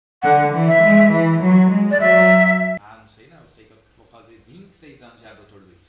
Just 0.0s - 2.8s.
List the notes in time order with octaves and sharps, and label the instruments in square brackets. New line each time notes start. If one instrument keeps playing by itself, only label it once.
[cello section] D3 [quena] F#5
[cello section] E3
[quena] E5
[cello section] G#3
E3
F#3
G#3
[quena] D5
[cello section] F#3 [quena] E5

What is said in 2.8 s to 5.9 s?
Ah, não sei não. Eu sei que eu vou fazer 26 anos já, doutor Luiz.